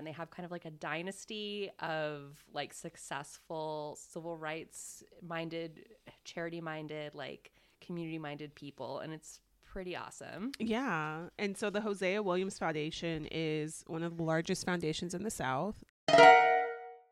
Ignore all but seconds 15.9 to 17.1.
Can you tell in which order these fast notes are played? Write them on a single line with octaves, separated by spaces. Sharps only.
D#5 E5 A#4 F#5